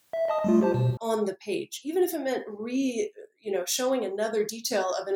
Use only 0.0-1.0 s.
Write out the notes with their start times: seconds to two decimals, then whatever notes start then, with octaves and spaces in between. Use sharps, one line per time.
0.13 E5
0.28 D#5 A5 D#6
0.44 G3 A3 F4
0.61 G4 C5 A5
0.74 B2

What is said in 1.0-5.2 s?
on the page, even if it meant re, you know, showing another detail of an